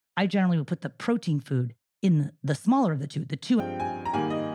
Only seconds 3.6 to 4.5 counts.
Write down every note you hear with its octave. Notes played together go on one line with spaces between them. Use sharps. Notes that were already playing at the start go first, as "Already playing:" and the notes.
Already playing: G2 F3 G#3 C4 G5
G#5
A#5
G#2 D#3 G3 A#3 G#5
D#5